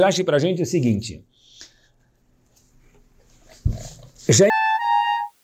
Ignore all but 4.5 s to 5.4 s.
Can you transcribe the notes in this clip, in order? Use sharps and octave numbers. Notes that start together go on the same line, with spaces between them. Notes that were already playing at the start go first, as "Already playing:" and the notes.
Already playing: G5 A5
G#5 A#5